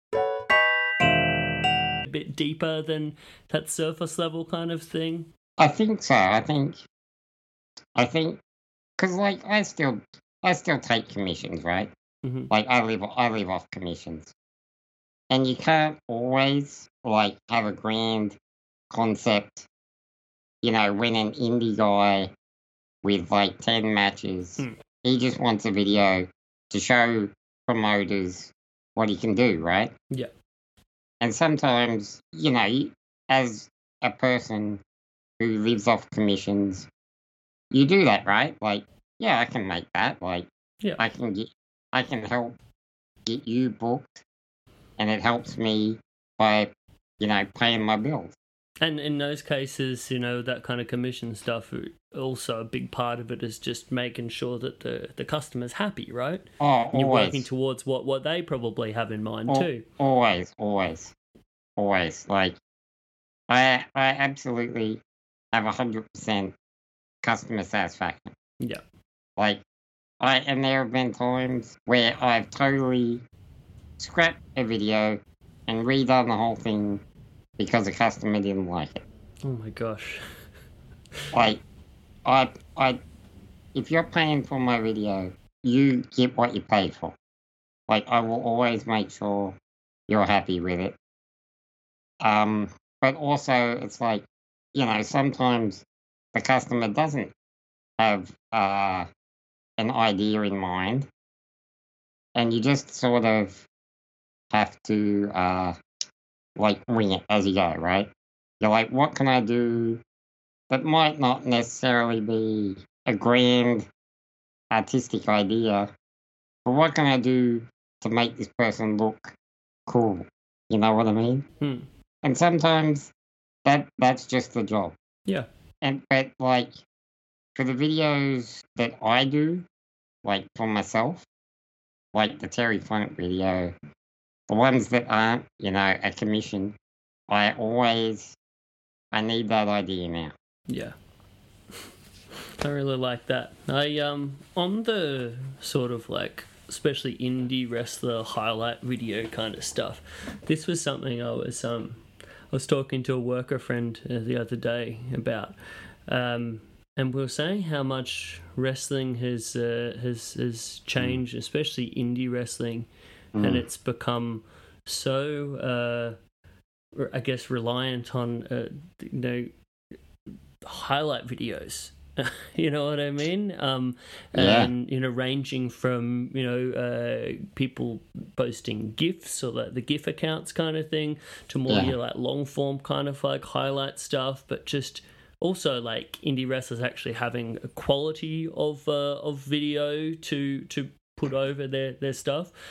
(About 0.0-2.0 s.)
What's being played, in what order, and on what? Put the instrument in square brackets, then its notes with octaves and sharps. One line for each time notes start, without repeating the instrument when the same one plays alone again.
[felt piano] A4 C#5 F#5 [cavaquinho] B4
[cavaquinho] B4 C#6 [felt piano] D#5 G#5 [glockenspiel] G6 B6 F7
[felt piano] E1 D#3 E5 [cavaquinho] C5 F5 [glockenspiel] D7 E7 F#7
[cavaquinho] F#5 [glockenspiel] F7